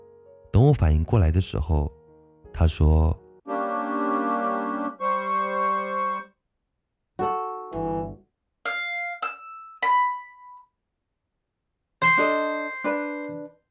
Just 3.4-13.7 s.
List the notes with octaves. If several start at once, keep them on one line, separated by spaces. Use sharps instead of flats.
G3 A#3 C#4 D4 G4
G3 C5 C#6
D#4 F#4 A4 F#5
G1 E3
F5
E6
B5
C5
D4 A4 D#5
D4 B4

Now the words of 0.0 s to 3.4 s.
等我反应过来的时候，他说